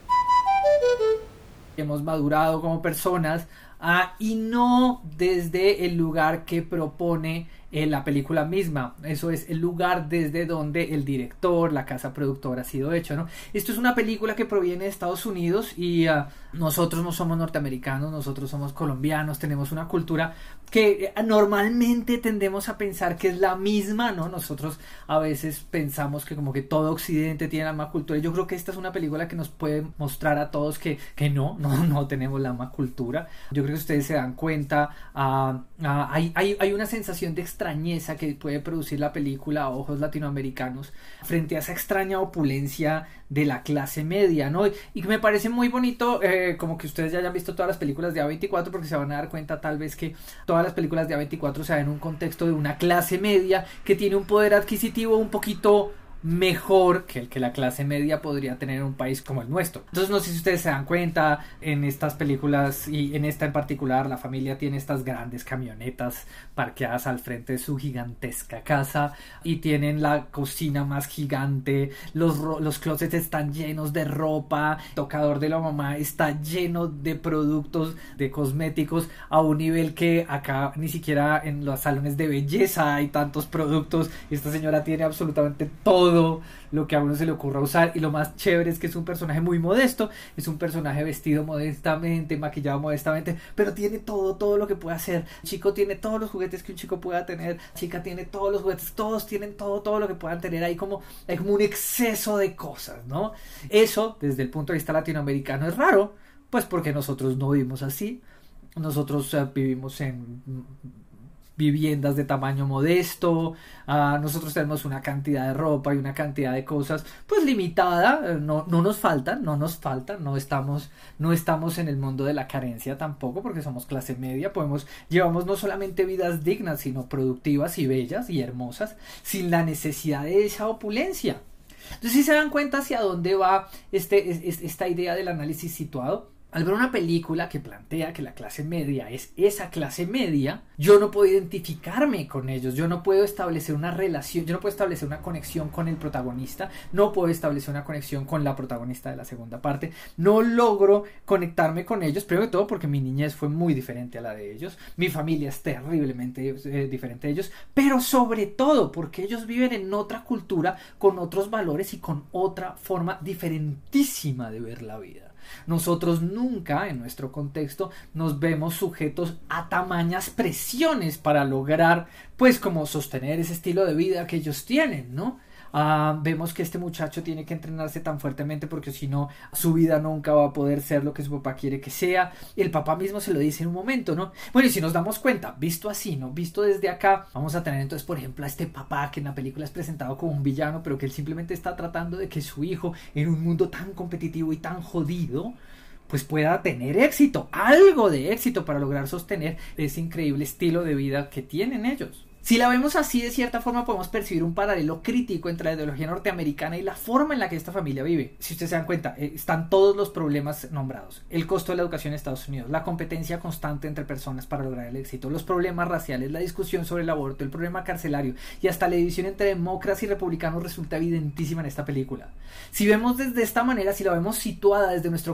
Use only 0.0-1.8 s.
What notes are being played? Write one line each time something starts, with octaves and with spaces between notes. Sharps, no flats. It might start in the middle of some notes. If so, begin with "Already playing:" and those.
B5
B5
G5
D5
B4
A4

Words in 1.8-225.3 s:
hemos madurado como personas, ah, y no desde el lugar que propone la película misma. Eso es el lugar desde donde el director, la casa productora ha sido hecho, ¿no? Esto es una película que proviene de Estados Unidos y ah, nosotros no somos norteamericanos, nosotros somos colombianos, tenemos una cultura que eh, normalmente tendemos a pensar que es la misma, ¿no? Nosotros a veces pensamos que como que todo Occidente tiene la misma cultura. Yo creo que esta es una película que nos puede mostrar a todos que, que no, no, no tenemos la misma cultura. Yo creo que ustedes se dan cuenta, ah, ah, hay, hay, hay una sensación de extrañeza que puede producir la película a ojos latinoamericanos frente a esa extraña opulencia de la clase media, ¿no? Y que me parece muy bonito, eh, como que ustedes ya hayan visto todas las películas de A24, porque se van a dar cuenta tal vez que todas las películas de A24 se dan en un contexto de una clase media que tiene un poder adquisitivo un poquito mejor que el que la clase media podría tener en un país como el nuestro. Entonces no sé si ustedes se dan cuenta en estas películas y en esta en particular la familia tiene estas grandes camionetas parqueadas al frente de su gigantesca casa y tienen la cocina más gigante, los, los closets están llenos de ropa, el tocador de la mamá está lleno de productos de cosméticos a un nivel que acá ni siquiera en los salones de belleza hay tantos productos esta señora tiene absolutamente todo lo que a uno se le ocurra usar y lo más chévere es que es un personaje muy modesto, es un personaje vestido modestamente, maquillado modestamente, pero tiene todo, todo lo que puede hacer. chico tiene todos los juguetes que un chico pueda tener, chica tiene todos los juguetes, todos tienen todo, todo lo que puedan tener ahí como, hay como un exceso de cosas, ¿no? Eso, desde el punto de vista latinoamericano, es raro, pues porque nosotros no vivimos así, nosotros eh, vivimos en viviendas de tamaño modesto, ah, nosotros tenemos una cantidad de ropa y una cantidad de cosas pues limitada, eh, no, no nos faltan, no nos faltan, no estamos, no estamos en el mundo de la carencia tampoco porque somos clase media, podemos, llevamos no solamente vidas dignas, sino productivas y bellas y hermosas, sin la necesidad de esa opulencia. Entonces, si se dan cuenta hacia dónde va este, esta idea del análisis situado, al ver una película que plantea que la clase media es esa clase media, yo no puedo identificarme con ellos, yo no puedo establecer una relación, yo no puedo establecer una conexión con el protagonista, no puedo establecer una conexión con la protagonista de la segunda parte, no logro conectarme con ellos, primero de todo porque mi niñez fue muy diferente a la de ellos, mi familia es terriblemente eh, diferente a ellos, pero sobre todo porque ellos viven en otra cultura, con otros valores y con otra forma diferentísima de ver la vida. Nosotros nunca en nuestro contexto nos vemos sujetos a tamañas presiones para lograr pues como sostener ese estilo de vida que ellos tienen, ¿no? Ah, vemos que este muchacho tiene que entrenarse tan fuertemente porque si no su vida nunca va a poder ser lo que su papá quiere que sea. Y el papá mismo se lo dice en un momento, ¿no? Bueno, y si nos damos cuenta, visto así, ¿no? Visto desde acá, vamos a tener entonces, por ejemplo, a este papá que en la película es presentado como un villano, pero que él simplemente está tratando de que su hijo, en un mundo tan competitivo y tan jodido, pues pueda tener éxito, algo de éxito para lograr sostener ese increíble estilo de vida que tienen ellos. Si la vemos así, de cierta forma podemos percibir un paralelo crítico entre la ideología norteamericana y la forma en la que esta familia vive. Si ustedes se dan cuenta, eh, están todos los problemas nombrados. El costo de la educación en Estados Unidos, la competencia constante entre personas para lograr el éxito, los problemas raciales, la discusión sobre el aborto, el problema carcelario y hasta la división entre demócratas y republicanos resulta evidentísima en esta película. Si vemos desde esta manera, si la vemos situada desde nuestro